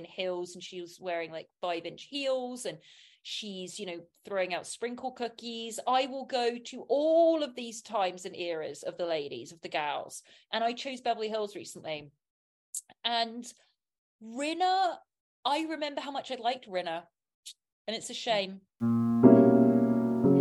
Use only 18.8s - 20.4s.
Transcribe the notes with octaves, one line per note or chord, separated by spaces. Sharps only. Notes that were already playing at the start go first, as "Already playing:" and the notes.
Already playing: A#2
B2 G3 A#3 C#4 E4
C#3 F#3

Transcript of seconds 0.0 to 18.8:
hills and she's wearing like five inch heels and she's you know throwing out sprinkle cookies I will go to all of these times and eras of the ladies of the gals and I chose Beverly Hills recently and Rinna I remember how much I liked Rinna and it's a shame